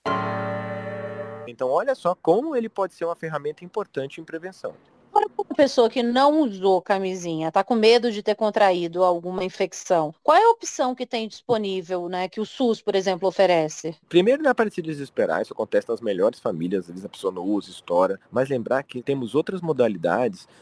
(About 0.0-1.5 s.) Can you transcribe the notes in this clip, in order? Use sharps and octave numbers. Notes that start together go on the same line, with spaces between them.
A2 C#3 F#3 C#4 D5 E5 C6 F6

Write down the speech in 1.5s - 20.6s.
Então, olha só como ele pode ser uma ferramenta importante em prevenção. Para uma pessoa que não usou camisinha, está com medo de ter contraído alguma infecção, qual é a opção que tem disponível, né, que o SUS, por exemplo, oferece? Primeiro, não é para se desesperar, isso acontece nas melhores famílias, às vezes a pessoa não usa, estoura, mas lembrar que temos outras modalidades